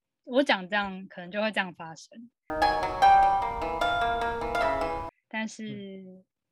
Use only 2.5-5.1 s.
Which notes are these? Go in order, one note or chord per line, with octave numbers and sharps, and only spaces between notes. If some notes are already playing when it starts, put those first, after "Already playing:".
Already playing: D#3
F#3 G#5
F#3
G3 G5
G3
A#3
E3
E3 F5
A#3
A#3
E3
F5
C#3 E5
E3